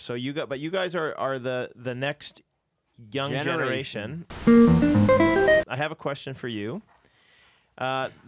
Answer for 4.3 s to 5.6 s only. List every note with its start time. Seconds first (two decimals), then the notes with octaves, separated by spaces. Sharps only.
4.47 A#3
4.67 E2
4.82 D4
4.95 G#2
5.09 C5
5.20 E4
5.36 G4
5.48 D#5